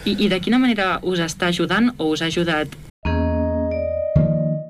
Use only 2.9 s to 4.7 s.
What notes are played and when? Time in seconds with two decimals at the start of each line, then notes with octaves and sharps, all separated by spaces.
3.05 E2 A#3 C#4 G#4 D#5
3.71 D5
4.15 D#3 F3 A#3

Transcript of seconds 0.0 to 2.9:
I, I de quina manera us està ajudant o us ha ajudat